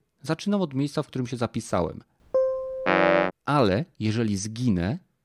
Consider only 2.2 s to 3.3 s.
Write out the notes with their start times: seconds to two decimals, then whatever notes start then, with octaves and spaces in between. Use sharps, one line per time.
2.34 C5
2.86 F#2 E3 D5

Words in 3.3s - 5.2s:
ale jeżeli zginę,